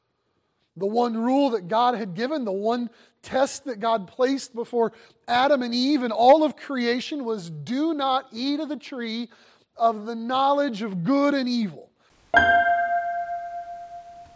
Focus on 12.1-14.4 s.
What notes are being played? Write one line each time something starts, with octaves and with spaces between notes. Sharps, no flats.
F5 G6